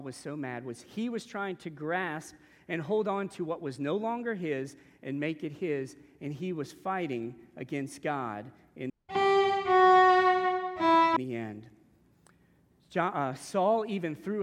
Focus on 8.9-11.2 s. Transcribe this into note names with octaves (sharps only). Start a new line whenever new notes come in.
G4
F#4
E4